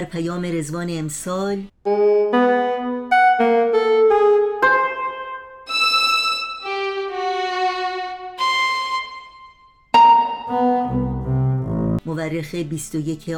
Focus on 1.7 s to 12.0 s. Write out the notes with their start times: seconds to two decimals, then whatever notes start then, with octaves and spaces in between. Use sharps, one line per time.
1.86 G#3
2.33 B3
3.11 F#5
3.39 A#3
3.73 A4
4.10 G#4
4.62 C5
5.69 E6
6.64 G4
7.10 F#4
8.39 C6
9.94 A#5
10.49 B3
10.90 C2
11.23 C3
11.63 A1